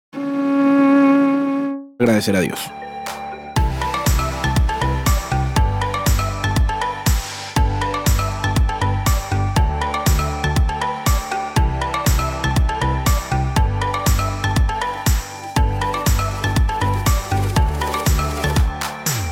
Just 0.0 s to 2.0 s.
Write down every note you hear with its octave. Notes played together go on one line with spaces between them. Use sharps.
C#4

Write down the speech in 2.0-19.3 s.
agradecer a Dios.